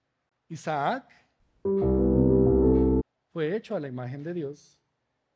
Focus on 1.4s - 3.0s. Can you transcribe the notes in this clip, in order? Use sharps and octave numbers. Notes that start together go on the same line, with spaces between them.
G3
C2
B3
C3
G3
C2
C3 A4